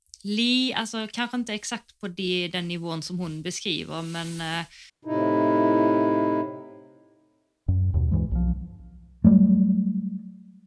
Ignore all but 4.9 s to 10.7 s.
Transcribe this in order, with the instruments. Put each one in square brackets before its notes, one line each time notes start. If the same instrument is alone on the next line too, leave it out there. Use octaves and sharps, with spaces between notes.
[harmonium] A2 C3 D#4 E4
[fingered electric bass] F#2
D#2 B2
D2 G2 E3 G#3
B1 F3
F#3 G3 A3